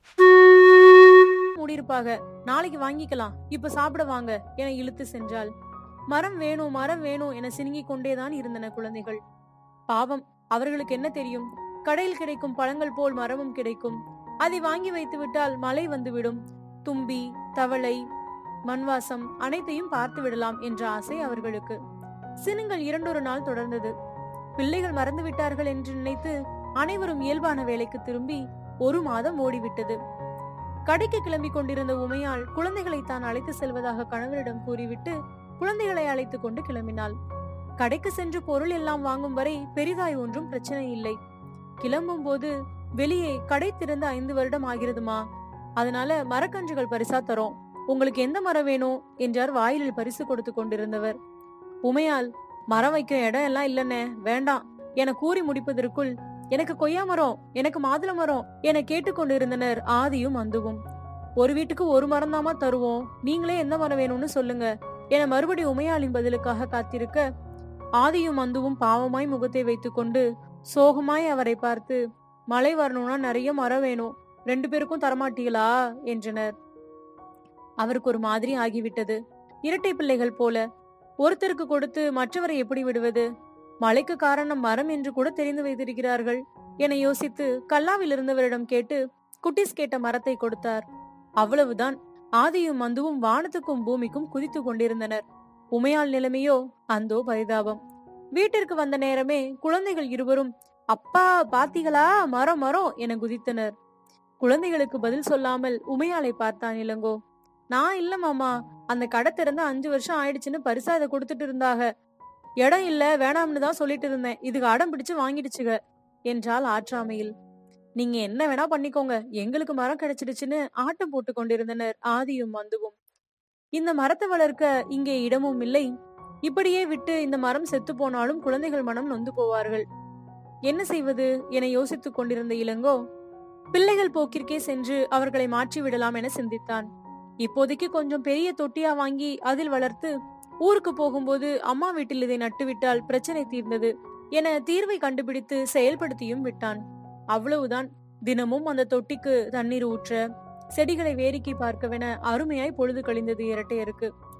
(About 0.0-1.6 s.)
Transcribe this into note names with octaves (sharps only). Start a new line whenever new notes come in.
F#4